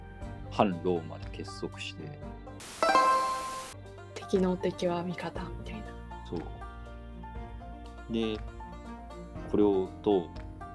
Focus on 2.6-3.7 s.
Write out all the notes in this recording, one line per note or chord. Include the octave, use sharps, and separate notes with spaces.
E5
G5
C5